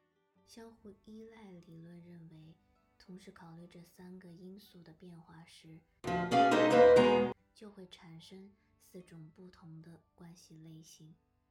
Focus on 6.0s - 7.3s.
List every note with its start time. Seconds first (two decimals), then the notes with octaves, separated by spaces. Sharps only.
6.04 D2 F3
6.31 B2 C#4 G#4 D5 F5
6.51 G#3 D#4 G4 A4 C5 D#5
6.70 E2 A#3 B4 C5 D#5
6.96 E2 B2 G#3 B3 A#5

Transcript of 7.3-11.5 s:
就会产生四种不同的关系类型。